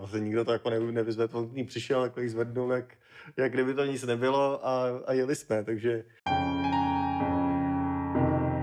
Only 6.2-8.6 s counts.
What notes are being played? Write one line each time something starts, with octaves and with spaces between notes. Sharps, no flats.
F2 C#3 G5
G#5
A#5
F2 C#3
F2 C3 D#3